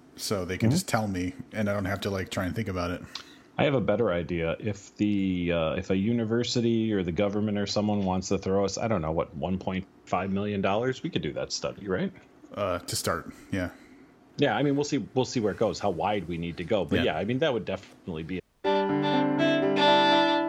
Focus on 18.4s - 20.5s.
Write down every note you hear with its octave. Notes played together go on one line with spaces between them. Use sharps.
G3 D4
D3
D4
C4
D3 E4
G3
D4
E4
E4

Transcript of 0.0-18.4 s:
so they can mm-hmm. just tell me and I don't have to like try and think about it. I have a better idea. If the uh, if a university or the government or someone wants to throw us, I don't know what, 1.5 million dollars, we could do that study, right? Uh, to start, yeah. Yeah, I mean, we'll see. We'll see where it goes. How wide we need to go, but yeah, yeah I mean, that would definitely be